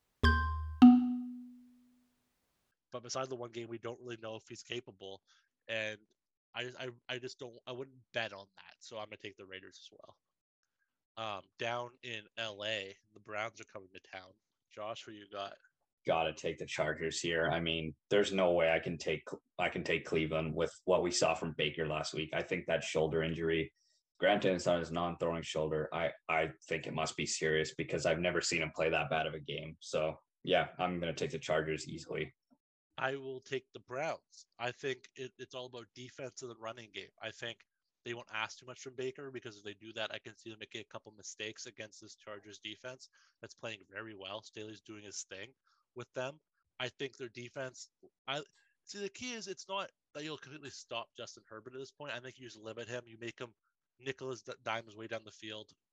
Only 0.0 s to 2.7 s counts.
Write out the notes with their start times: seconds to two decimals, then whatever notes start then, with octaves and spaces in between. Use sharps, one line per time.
0.24 D#2 C6 G6
0.82 B3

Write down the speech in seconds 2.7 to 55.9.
but besides the one game we don't really know if he's capable, and I just I I just don't I wouldn't bet on that, so I'm gonna take the Raiders as well. Um, down in L.A., the Browns are coming to town. Josh, who you got? Got to take the Chargers here. I mean, there's no way I can take I can take Cleveland with what we saw from Baker last week. I think that shoulder injury Granted, it's on his non-throwing shoulder. I I think it must be serious because I've never seen him play that bad of a game. So yeah, I'm to take the Chargers easily. I will take the Browns. I think it, it's all about defense and the running game. I think they won't ask too much from Baker because if they do that, I can see them making a couple mistakes against this Chargers defense that's playing very well. Staley's doing his thing with them. I think their defense. I see the key is it's not that you'll completely stop Justin Herbert at this point. I think you just limit him. You make him Nicholas Dimes way down the field,